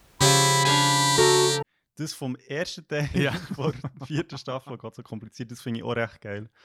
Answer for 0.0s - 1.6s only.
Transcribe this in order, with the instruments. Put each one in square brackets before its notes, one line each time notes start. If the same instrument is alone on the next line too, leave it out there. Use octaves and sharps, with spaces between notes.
[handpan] C#3 C#5 [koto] F3 F4 G4 [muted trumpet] E4 [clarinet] B5
[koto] D4 F5 G#5 [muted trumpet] G4
[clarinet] F#4 [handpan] A4 [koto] A#4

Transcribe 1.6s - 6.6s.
das vom ersten Teil Ja. von der vierten Staffel, geht so kompliziert, das finde ich auch recht geil.